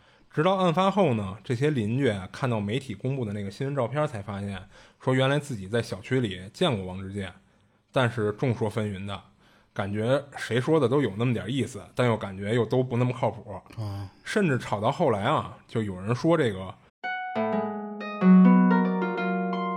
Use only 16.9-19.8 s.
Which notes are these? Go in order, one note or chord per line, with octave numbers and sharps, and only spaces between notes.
F#5
A2
G#3
D#5
F#3
B3
A#4
D5
F4
F4
C6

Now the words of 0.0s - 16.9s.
直到案发后呢，这些邻居看到媒体公布的那个新闻照片，才发现说原来自己在小区里见过王志健，但是众说纷纭的，感觉谁说的都有那么点意思，但又感觉又都不那么靠谱啊。甚至吵到后来啊，就有人说这个